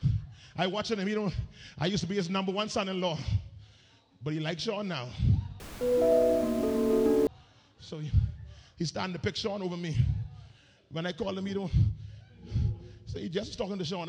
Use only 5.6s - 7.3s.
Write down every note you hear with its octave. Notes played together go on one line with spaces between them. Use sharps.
B3 B4
B4
D#4 F#4 E5
B3 D#5
D#4 F#4
A#3
C#4 F#4 A4
A#3
C#4 F#4 A4
D4